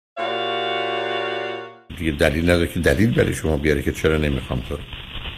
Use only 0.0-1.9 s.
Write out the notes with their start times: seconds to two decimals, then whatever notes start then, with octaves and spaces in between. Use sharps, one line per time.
0.18 A#2 F#4 G4 C#5 D5 F5